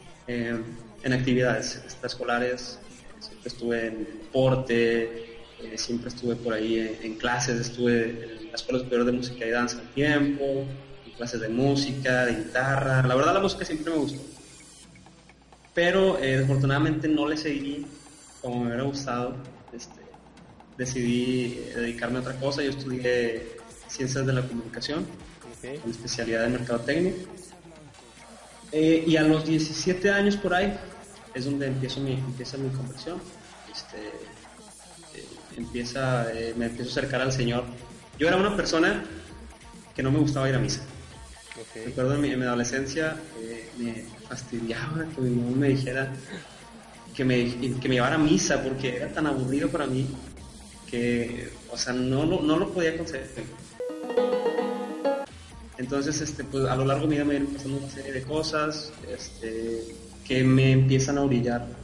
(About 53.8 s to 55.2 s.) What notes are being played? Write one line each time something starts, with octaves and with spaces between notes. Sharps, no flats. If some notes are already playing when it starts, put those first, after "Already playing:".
Already playing: B4
D#4
B3
A#4
G#3 B3 B4
G#3 B4
D#4 A#4
G#3 B3 B4
G#3
D#4
B3 C#4 C#5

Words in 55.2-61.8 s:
Entonces, este, pues a lo largo de mi vida me iban pasando una serie de cosas este, que me empiezan a orillar